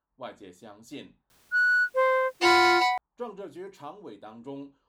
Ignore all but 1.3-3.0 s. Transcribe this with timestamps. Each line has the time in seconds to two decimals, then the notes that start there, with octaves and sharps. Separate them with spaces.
1.52 F#6
1.95 C5
2.41 F4 F#5 B5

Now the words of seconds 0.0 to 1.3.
外界相信，